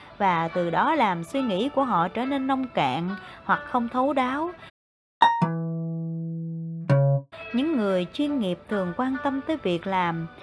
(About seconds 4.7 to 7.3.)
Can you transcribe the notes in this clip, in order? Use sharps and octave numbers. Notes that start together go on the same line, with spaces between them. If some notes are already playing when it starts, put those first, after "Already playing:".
A#5
E3
C#3